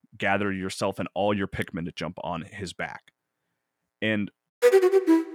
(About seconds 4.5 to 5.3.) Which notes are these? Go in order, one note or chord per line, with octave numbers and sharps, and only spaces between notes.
B4
G4
F#4
G4
E4